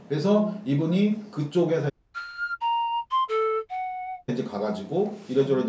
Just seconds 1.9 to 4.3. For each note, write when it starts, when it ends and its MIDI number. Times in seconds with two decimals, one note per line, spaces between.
2.15 2.52 89
2.61 2.99 82
3.11 3.23 84
3.29 3.58 69
3.70 4.14 78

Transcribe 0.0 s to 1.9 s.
그래서 이분이 그쪽에서